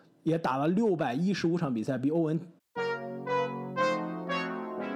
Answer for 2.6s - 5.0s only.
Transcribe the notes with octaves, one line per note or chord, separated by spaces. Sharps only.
C#3 F#3 A#3 A#4
C#3 F#3 A#3 B4
F3 A3 C4 D#4 F#4 C5
F3 A3 C4 D#4 F#4 C#5
B2 G#3 C#4 E4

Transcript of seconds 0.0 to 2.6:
也打了六百一十五场比赛，比欧文